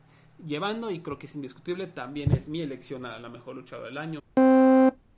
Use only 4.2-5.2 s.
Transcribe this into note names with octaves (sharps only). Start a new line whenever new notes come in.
C4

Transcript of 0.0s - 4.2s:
llevando y creo que es indiscutible. También es mi elección a la mejor luchadora del año.